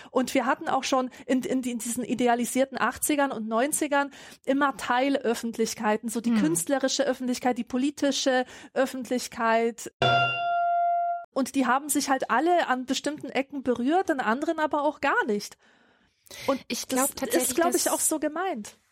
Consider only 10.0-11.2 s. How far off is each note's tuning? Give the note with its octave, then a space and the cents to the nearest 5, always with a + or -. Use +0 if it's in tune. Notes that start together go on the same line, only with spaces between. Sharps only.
F5 -10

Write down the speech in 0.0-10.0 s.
Und wir hatten auch schon in, in, in diesen idealisierten 80ern und 90ern Jahren immer Teilöffentlichkeiten, so die hm. künstlerische Öffentlichkeit, die politische Öffentlichkeit.